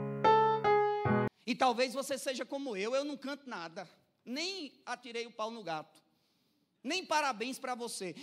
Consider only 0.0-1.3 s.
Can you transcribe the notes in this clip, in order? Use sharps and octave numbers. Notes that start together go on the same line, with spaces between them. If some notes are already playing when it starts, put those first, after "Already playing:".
Already playing: C#3 G#3
A4
G#4
B2 G#3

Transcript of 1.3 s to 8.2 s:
E talvez você seja como eu, eu não canto nada, nem atirei o pau no gato. Nem parabéns para você.